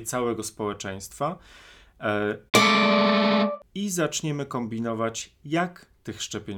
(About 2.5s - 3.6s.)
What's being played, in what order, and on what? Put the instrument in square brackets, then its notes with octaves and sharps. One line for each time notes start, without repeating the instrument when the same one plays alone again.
[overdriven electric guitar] G#3 A3 [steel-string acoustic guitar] D5